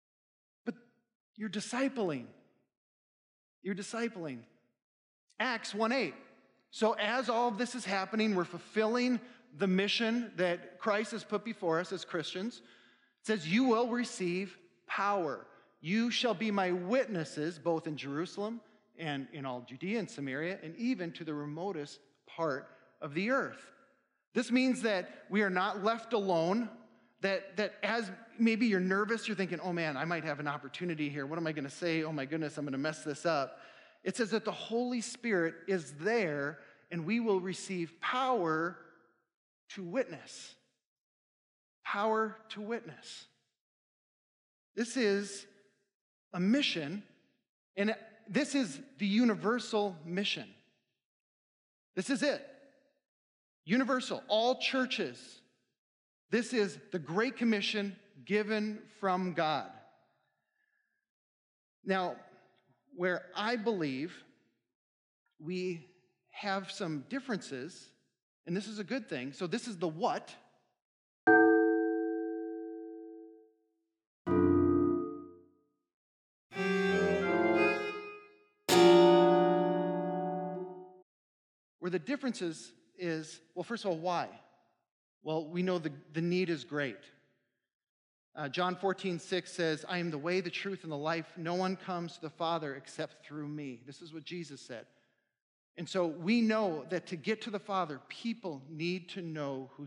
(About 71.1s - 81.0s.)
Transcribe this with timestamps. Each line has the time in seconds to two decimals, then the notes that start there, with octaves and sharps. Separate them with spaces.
71.27 E4 A4 F#5 G6
74.27 F#2 C3 D#3 D4 F4 A4 D#6
76.53 F#3 G4
76.84 F2
77.21 A2 F3 F5
77.56 G#4
78.69 F3 F#3 D4 F#4 G#4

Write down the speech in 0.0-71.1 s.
But you're discipling. You're discipling. Acts 1 8. So, as all of this is happening, we're fulfilling the mission that Christ has put before us as Christians. It says, You will receive power. You shall be my witnesses, both in Jerusalem and in all Judea and Samaria, and even to the remotest part of the earth. This means that we are not left alone. That, that as maybe you're nervous, you're thinking, oh man, I might have an opportunity here. What am I going to say? Oh my goodness, I'm going to mess this up. It says that the Holy Spirit is there and we will receive power to witness. Power to witness. This is a mission, and this is the universal mission. This is it. Universal, all churches. This is the Great Commission given from God. Now, where I believe we have some differences, and this is a good thing. So, this is the what,